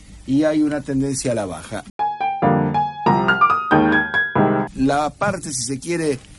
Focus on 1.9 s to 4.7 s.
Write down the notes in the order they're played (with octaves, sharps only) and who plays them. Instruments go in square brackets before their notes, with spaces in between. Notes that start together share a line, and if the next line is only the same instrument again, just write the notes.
[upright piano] G#5
G5
F2 D3 G3 A#3 F5
G#5
C2 C3 F3 A#5
F6
D6
D#6
D#2 D#3 G#3 G6
G#6
G#6
C2 C3 D#3 G#3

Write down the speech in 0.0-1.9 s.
y hay una tendencia a la baja.